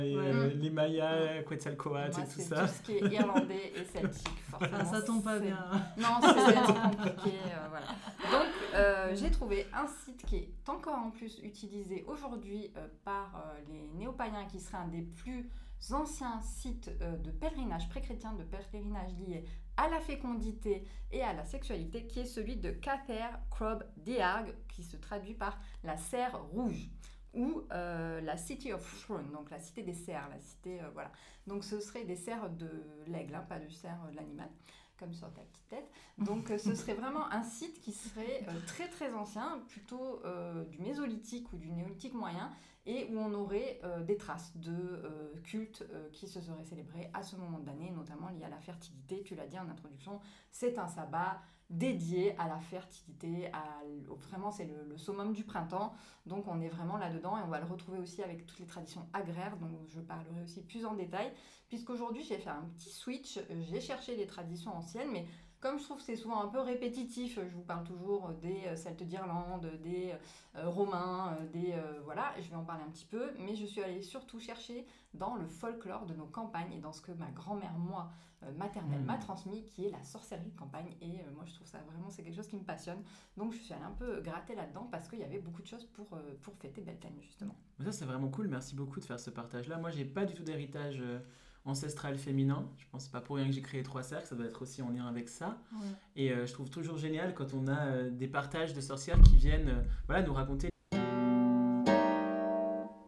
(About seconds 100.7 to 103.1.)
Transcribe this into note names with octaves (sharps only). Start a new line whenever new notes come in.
B2 G3
G3 A3 D#4 A#4 C#5 E5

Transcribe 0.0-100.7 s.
et Ouais. euh, les Mayas, Quetzalcoatl et tout c'est ça. tout ce qui est irlandais et celtique, forcément. Ça, ça tombe pas bien. Non, c'est compliqué. euh, voilà. Donc, euh, j'ai trouvé un site qui est encore en plus utilisé aujourd'hui euh, par euh, les néo-païens, qui serait un des plus anciens sites euh, de pèlerinage pré-chrétien, de pèlerinage lié à la fécondité et à la sexualité, qui est celui de Cather Crob Dearg, qui se traduit par la serre rouge ou euh, la City of Throne, donc la cité des cerfs, la cité, euh, voilà. Donc ce serait des cerfs de l'aigle, hein, pas du cerf de l'animal, comme sur ta petite tête. Donc ce serait vraiment un site qui serait très très ancien, plutôt du mésolithique ou du néolithique moyen, et où on aurait euh, des traces de euh, cultes euh, qui se seraient célébrés à ce moment de l'année, notamment liés à la fertilité. Tu l'as dit en introduction, c'est un sabbat dédié à la fertilité, vraiment c'est le, le summum du printemps. Donc on est vraiment là-dedans et on va le retrouver aussi avec toutes les traditions agraires, dont je parlerai aussi plus en détail, puisqu'aujourd'hui j'ai fait un petit switch, j'ai cherché les traditions anciennes, mais comme je trouve que c'est souvent un peu répétitif, je vous parle toujours des euh, Celtes d'Irlande, des euh, Romains, euh, des... euh, voilà, je vais en parler un petit peu, mais je suis allée surtout chercher dans le folklore de nos campagnes et dans ce que ma grand-mère, moi, maternelle, Mm. m'a transmis, qui est la sorcellerie de campagne. Et moi, je trouve ça vraiment, c'est quelque chose qui me passionne. Donc, je suis allée un peu gratter là-dedans parce qu'il y avait beaucoup de choses pour, pour fêter Beltane, justement. Ça, c'est vraiment cool. Merci beaucoup de faire ce partage-là. Moi, j'ai pas du tout d'héritage ancestral féminin. Je pense pas pour rien que j'ai créé trois cercles. Ça doit être aussi en lien avec ça. Ouais. Et euh, je trouve toujours génial quand on a euh, des partages de sorcières qui viennent euh, voilà, nous raconter